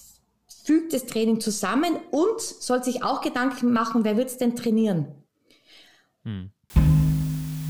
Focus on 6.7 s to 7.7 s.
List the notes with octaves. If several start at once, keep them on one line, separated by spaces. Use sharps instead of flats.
D#3 C4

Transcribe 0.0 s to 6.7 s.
fügt das Training zusammen und soll sich auch Gedanken machen, wer wird es denn trainieren? Hm.